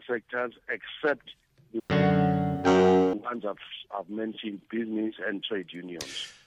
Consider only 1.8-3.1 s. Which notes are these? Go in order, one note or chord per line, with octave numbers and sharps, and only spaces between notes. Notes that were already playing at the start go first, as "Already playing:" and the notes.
F#2 D3 F#4
F#2 G5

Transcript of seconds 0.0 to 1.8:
sectors, except the